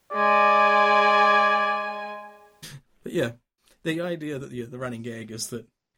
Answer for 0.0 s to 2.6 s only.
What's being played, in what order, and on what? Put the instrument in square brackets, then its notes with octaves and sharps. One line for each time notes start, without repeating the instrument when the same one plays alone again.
[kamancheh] G#3 G#5 [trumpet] D5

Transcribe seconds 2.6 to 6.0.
but yeah. The idea that yeah, the running gag is that